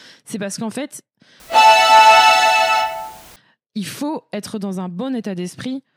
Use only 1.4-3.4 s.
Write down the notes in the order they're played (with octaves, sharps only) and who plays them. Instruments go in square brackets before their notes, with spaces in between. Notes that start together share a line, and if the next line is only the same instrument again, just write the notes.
[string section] E5 F#5 A5 E6